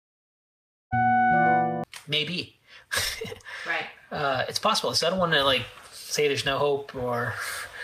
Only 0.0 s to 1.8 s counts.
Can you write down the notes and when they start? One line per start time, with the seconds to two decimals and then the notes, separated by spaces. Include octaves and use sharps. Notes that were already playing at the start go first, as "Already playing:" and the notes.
0.93 A#2 F#5
1.31 E3 F4 D5
1.46 B4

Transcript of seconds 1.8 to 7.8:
maybe Right. uh, it's possible. So I don't want to like say there's no hope or.